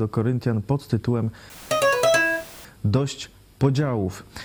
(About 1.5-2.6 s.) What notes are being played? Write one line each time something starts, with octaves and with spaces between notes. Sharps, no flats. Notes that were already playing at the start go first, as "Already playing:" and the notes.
D#5
C#5
B4
E5
E4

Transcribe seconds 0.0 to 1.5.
do Koryntian pod tytułem